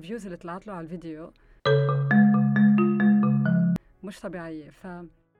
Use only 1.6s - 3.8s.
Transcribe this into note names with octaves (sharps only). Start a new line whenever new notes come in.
C#3 A4 C#5
C#3
G#3
C#3
G#3
F4
G#3
C#3
F3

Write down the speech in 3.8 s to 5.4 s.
مش طبيعية. ف